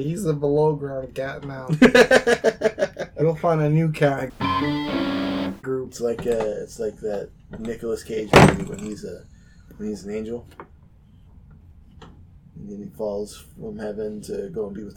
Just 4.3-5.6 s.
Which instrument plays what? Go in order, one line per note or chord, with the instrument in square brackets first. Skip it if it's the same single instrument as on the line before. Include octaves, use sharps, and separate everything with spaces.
[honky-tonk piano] F#2 B5 D7 [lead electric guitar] C3 C6
[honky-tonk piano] D3 B6 [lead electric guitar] D4
[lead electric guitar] G2 C#4 [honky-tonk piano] C4 E4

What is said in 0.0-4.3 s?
he's a below ground cat now. You'll find a new cat